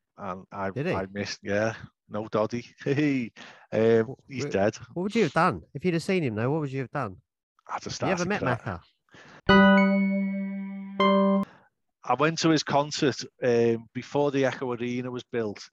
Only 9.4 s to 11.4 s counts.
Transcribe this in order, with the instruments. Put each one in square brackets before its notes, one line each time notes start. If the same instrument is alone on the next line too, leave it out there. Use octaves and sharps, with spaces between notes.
[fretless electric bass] G3 [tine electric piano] B5 D#6 F#6
[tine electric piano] C#7
G3 C6